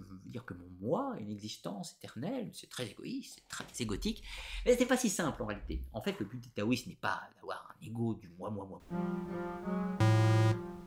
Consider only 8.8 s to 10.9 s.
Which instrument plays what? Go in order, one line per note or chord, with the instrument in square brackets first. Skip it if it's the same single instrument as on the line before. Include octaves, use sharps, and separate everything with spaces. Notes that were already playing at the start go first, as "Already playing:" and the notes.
[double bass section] F3 G3
F3 G3
F#3 G#3
[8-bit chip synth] A2 [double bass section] F3 G3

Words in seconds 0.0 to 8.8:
Je veux dire que mon moi une existence éternelle, c'est très égoïste, c'est très égotique. Mais c'est pas si simple en réalité. En fait, le but des taoïstes n'est pas d'avoir un ego du moi, moi, moi,